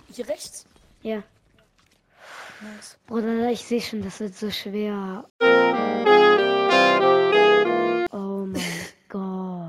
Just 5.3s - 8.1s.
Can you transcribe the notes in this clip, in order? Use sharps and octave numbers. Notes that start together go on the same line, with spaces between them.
A#2 F3 C4 A#4
G#2 G3 A#3 G4
G#2 F3 C4 G#4
C3 G3 A#3 G4
C3 E3 G3 C4 F4
C3 F3 C4 G4
G2 E3 A#3 G#4
G#2 E3 A#3 F4